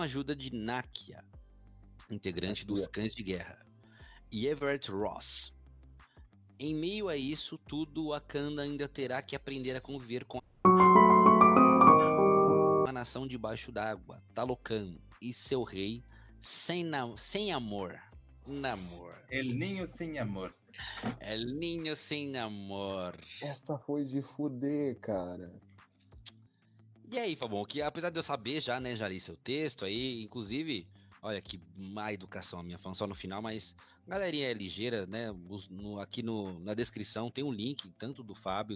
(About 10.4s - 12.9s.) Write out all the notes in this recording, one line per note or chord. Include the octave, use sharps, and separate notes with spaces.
F#3 C#6
C6
A3 B5
C6
A3 C#6
D6
C4 D#6
D6
D#3 C#6
G3
D#3